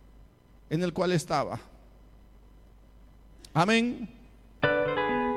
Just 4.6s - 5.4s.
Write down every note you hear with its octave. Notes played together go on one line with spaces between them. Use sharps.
D3 B4 D5
D3 C5
G#4 B4
B3